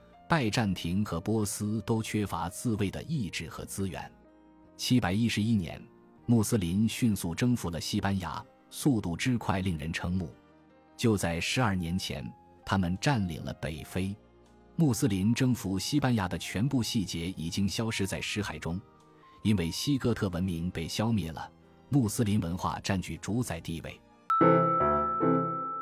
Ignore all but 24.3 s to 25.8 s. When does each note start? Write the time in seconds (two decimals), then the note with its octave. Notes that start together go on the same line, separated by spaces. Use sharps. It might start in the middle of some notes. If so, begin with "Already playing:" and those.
Already playing: E6
24.41 C3 E3 C4 A4
24.80 D2
25.20 C3 E3 C4 A4